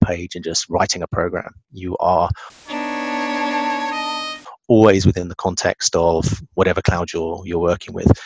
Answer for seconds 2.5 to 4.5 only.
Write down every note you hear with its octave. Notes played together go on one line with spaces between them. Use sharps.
B3 D4 D#4 C#5
A5
D#5